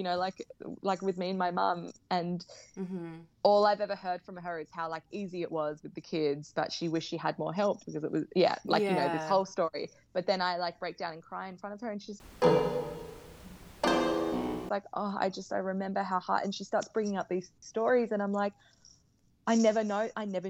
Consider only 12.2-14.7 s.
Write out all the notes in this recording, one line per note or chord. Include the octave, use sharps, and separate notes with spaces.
D3 E3 B3 G#4 A#4
E2 D4 F4 C5 F#5 D6
B1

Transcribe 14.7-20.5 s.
like, "Oh, I just I remember how hard," and she starts bringing up these stories, and I'm like, I never know, I never